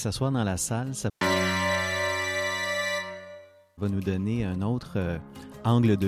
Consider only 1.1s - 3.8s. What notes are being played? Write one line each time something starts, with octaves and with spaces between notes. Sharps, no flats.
F#2 D5 B6